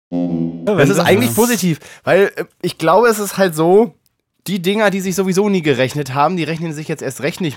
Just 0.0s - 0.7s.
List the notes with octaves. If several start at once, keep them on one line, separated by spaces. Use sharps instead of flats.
F2
E2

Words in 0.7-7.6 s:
Das Wenn ist eigentlich positiv, weil äh, ich glaube, es ist halt so, die Dinger, die sich sowieso nie gerechnet haben, die rechnen sich jetzt erst recht nicht